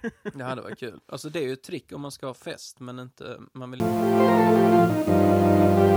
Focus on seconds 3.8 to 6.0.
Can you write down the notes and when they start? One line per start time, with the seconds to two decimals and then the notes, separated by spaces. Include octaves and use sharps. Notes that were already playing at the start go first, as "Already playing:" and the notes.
Already playing: A2 F3
4.02 G4
4.20 C5
4.28 A#4
4.38 A4
4.56 G4
4.72 F4
4.89 D#4
5.07 G2 F3 D#4
5.42 D#4
5.77 G4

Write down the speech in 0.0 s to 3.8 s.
Det hade varit kul. Alltså det är ju ett trick om man ska ha fest, men inte, man vill